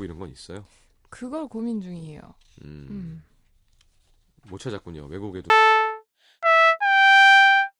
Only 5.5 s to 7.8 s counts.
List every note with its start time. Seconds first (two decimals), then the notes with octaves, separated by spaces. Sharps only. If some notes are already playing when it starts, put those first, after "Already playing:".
Already playing: A4
6.44 E5
6.83 G5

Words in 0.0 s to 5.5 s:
이런 건 있어요? 그걸 고민 중이에요. 음, 음. 못 찾았군요. 외국에도